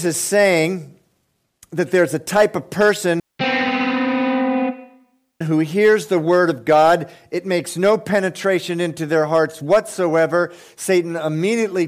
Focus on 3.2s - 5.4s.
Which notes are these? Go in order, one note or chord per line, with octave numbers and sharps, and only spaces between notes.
B3 C4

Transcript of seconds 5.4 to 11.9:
who hears the word of God. It makes no penetration into their hearts whatsoever. Satan immediately